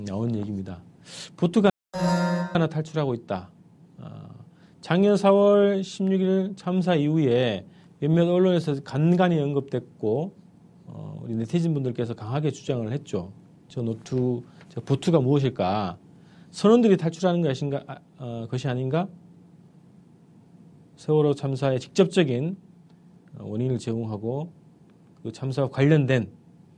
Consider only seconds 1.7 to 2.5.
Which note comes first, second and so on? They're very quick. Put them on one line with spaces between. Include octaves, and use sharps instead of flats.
F#3 F3 D#4 F4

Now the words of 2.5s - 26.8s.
하나 탈출하고 있다. 아, 작년 4월 16일 참사 이후에 몇몇 언론에서 간간히 언급됐고 어, 우리 네티즌 분들께서 강하게 주장을 했죠. 저 보트, 저 보트가 무엇일까? 선원들이 탈출하는 것인가, 아, 어, 것이 아닌가? 세월호 참사의 직접적인 원인을 제공하고 그 참사와 관련된